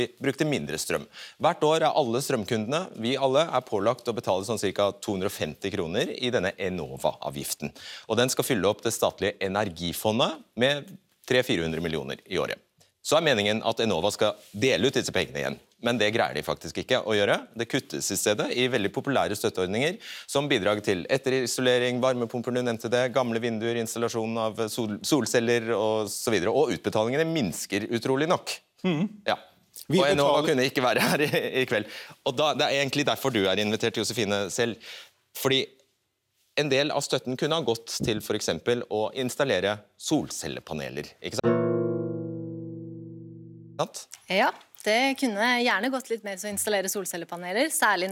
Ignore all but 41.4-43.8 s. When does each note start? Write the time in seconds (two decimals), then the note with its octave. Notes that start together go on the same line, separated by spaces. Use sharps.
41.44 A#2 E3 F4 C#5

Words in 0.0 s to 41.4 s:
vi brukte mindre strøm. Hvert år er alle strømkundene, vi alle, er pålagt å betale sånn ca. 250 kroner i denne Enova-avgiften. Og Den skal fylle opp det statlige energifondet med 300-400 millioner i året. Så er meningen at Enova skal dele ut disse pengene igjen, men det greier de faktisk ikke å gjøre. Det kuttes i stedet i veldig populære støtteordninger som bidrag til etterisolering, varmepumper, du nevnte det, gamle vinduer, installasjon av sol solceller osv. Og, og utbetalingene minsker utrolig nok. Mm. Ja. og Enova kunne ikke være her i, i kveld. Og da, Det er egentlig derfor du er invitert, Josefine selv. Fordi en del av støtten kunne ha gått til f.eks. å installere solcellepaneler, ikke